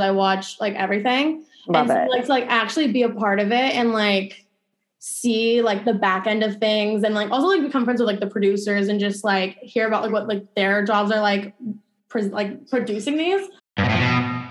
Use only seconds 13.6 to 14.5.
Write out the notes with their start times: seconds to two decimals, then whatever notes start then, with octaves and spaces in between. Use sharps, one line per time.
13.78 G2
13.84 B2
13.89 A2
13.94 F3
14.00 B2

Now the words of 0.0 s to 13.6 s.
I watch like everything. Love and it. Like to like actually be a part of it and like see like the back end of things and like also like become friends with like the producers and just like hear about like what like their jobs are like like producing these.